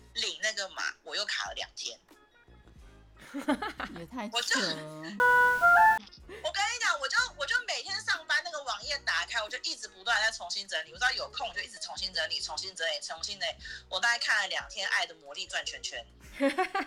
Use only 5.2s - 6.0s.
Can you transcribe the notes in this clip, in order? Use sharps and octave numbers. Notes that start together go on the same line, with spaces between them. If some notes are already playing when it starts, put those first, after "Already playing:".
Already playing: B4
F5
A5